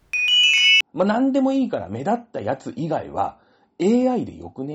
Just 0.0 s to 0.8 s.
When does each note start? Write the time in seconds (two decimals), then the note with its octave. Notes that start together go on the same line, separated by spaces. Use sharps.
0.13 D#7
0.28 F#7
0.43 E7
0.54 C#7
0.58 D#7